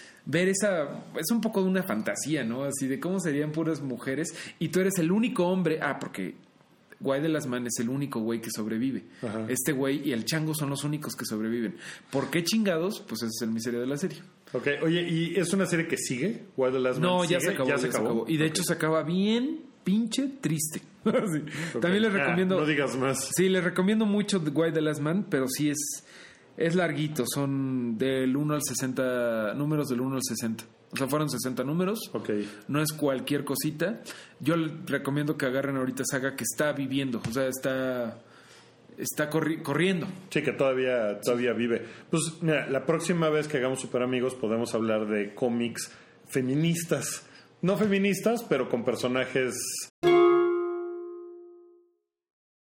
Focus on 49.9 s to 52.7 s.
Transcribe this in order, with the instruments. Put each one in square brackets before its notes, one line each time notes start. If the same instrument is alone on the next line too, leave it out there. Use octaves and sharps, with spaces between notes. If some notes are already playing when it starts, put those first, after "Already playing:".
[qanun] F4 G#4 F5 C#6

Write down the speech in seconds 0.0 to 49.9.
ver esa es un poco de una fantasía, ¿no? Así de cómo serían puras mujeres y tú eres el único hombre, ah, porque Guay de las Man es el único güey que sobrevive. Ajá. Este güey y el chango son los únicos que sobreviven. ¿Por qué chingados? Pues ese es el misterio de la serie. Ok, oye, ¿y es una serie que sigue? Wild the Last Man No, ya sigue? se acabó, ya se acabó. Y de hecho se acaba bien pinche triste. Sí. También les Ah, recomiendo no digas más. Sí, les recomiendo mucho The Why the Last Man, pero sí es, es larguito. Son del 1 al 60, números del 1 al 60. O sea, fueron 60 números. Ok. No es cualquier cosita. Yo recomiendo que agarren ahorita Saga que está viviendo. O sea, está, está corri- corriendo. Sí, que todavía, todavía vive. Pues mira, la próxima vez que hagamos Super Amigos podemos hablar de cómics feministas. No feministas, pero con personajes